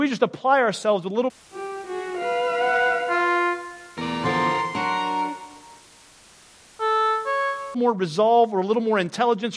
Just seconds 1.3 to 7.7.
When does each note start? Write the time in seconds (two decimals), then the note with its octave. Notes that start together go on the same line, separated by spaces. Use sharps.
1.53 G4
1.87 F#4 G#4
2.18 B4 F5
2.61 F#5
3.09 F4
3.98 E2 A#4 D5
4.24 D3 E3 F3 A4 A#4 C6
4.75 F#3 D4 F#4 A#4
6.80 A4
7.26 C#5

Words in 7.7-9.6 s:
more resolve or a little more intelligence